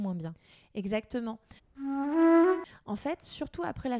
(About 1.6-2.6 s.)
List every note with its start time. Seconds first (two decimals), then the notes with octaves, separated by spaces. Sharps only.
1.77 C#4
2.04 D4
2.13 E4
2.44 F#4